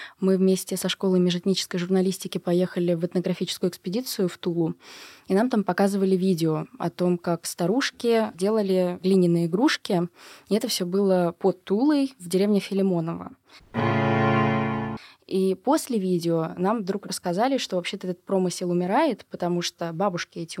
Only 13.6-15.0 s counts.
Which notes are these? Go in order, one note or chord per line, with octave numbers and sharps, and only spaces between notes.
A2 C#3 F4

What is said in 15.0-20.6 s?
И после видео нам вдруг рассказали, что вообще-то этот промысел умирает, потому что бабушки эти